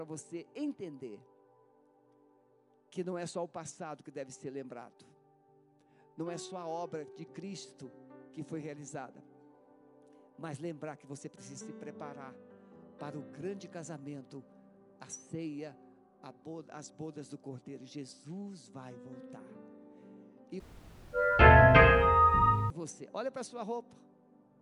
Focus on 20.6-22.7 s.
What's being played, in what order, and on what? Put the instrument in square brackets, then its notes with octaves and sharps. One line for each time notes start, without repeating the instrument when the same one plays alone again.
[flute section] B4 D5 F6
[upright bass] G1 D#2 [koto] B2 F4 A4 [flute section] E5 G#6
[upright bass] C4 D#4
[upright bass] C2 F#2 [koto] G#4 A#4 C5
[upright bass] E2 [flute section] A#5 D#6
[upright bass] G#2 C3